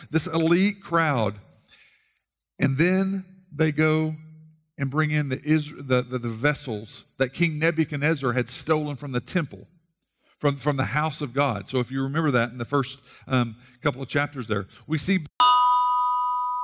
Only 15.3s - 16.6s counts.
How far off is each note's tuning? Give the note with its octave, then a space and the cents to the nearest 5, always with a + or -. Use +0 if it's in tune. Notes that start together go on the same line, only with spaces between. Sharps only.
B5 +0 D#6 +0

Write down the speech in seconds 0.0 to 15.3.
This elite crowd. And then they go and bring in the, the, the, the vessels that King Nebuchadnezzar had stolen from the temple from, from the house of God. So if you remember that in the first um, couple of chapters there, we see